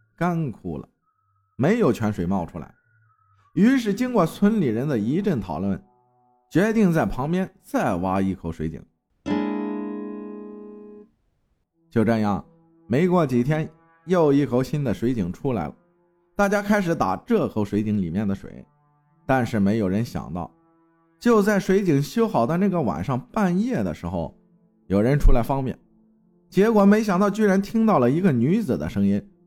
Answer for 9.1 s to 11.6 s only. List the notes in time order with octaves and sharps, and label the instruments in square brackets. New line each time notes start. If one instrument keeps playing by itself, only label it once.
[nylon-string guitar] G#3 A#3 D4 E4